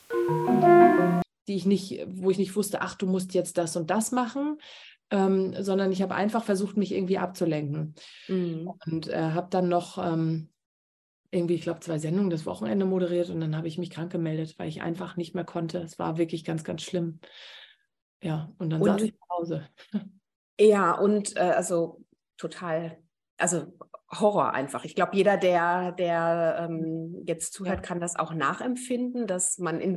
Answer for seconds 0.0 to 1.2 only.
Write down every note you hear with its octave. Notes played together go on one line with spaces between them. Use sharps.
F4 A#4
D#3
G#3 B3 F#4
G#3 F4
B3 D#4 F#4
F3